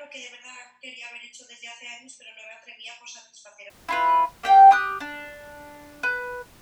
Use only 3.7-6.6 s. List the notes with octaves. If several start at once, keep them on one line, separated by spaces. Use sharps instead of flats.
E4 F4 B4
A#3 G4 G5
G4 D#6 F#6
D4
B4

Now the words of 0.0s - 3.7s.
lo que de verdad quería haber hecho desde hace años, pero no me atrevía por satisfacer